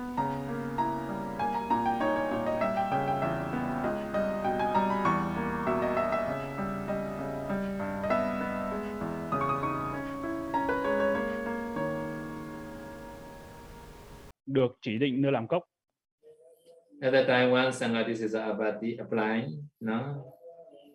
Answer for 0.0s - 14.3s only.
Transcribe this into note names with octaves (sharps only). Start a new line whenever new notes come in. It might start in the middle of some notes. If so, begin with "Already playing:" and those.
Already playing: B3
C#3 A#5
A#3
E4 A#5
G3
A#3 G#5
A#5
A#2 A#5
G5
D#4 C#5
C#5
A#2 C#5
D#5
G3 E5
G5
C#3 G5
G5
E2 E5
B3
C#2 D#5
G3 D#5
B2 G5
G#5
G3 A#5
B5
E2 C#6
A#3
B2 E5
D#5
B2 E5
E5
C#3
G3
G3 D#5
C#3
G3
G2
D#5
B3 E5
B3
G#3
E2
C#3 D#6
C#6
D#6
D#4 C#6
C#4
E4
C#4 A#5
B4
G#3 C#5
C#5
A#3 C#5
A#3
D#3 C#5